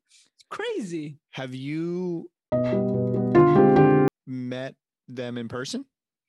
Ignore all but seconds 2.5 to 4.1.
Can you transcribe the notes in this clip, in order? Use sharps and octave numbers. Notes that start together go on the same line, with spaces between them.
B2 D#5
G3 B3
B2
G3 B3
D3 F4
G#3 C4 G4
D3 G4